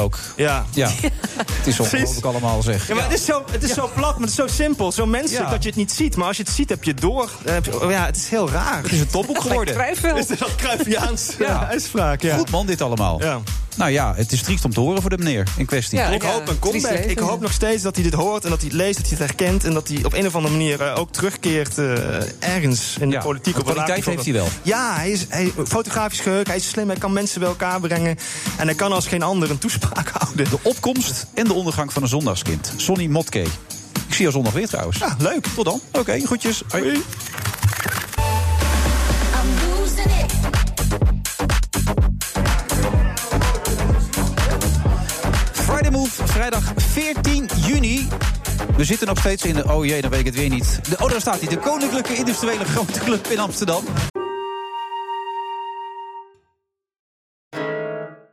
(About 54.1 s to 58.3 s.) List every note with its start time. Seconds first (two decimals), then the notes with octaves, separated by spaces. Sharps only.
54.15 G4 A#5
57.53 D#3 E3 G#3 A3 C#4